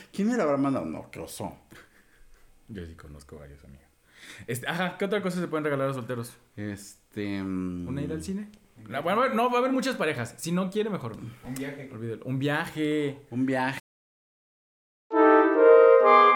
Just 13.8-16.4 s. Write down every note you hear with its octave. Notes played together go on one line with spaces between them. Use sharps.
D#4 E4 G4 A4
A#4 C5 D#5
B3 G#4 C6 D6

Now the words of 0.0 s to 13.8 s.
¿Quién me lo habrá mandado? No, qué oso. Yo sí conozco varios, amiga. Este, ajá, ¿qué otra cosa se pueden regalar a los solteros? Este. mm, ¿Una ida al cine? No, bueno, no, va a haber muchas parejas. Si no quiere, mejor. Un viaje. Olvídelo. Un viaje. Un viaje.